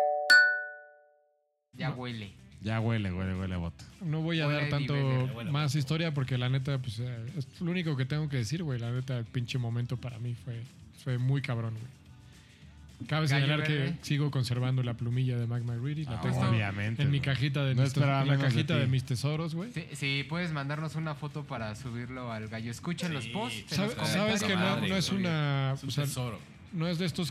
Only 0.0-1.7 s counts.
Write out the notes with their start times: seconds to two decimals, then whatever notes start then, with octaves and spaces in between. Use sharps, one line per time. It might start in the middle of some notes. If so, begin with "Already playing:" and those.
Already playing: A4 D5 F#5
0.30 F#6 A6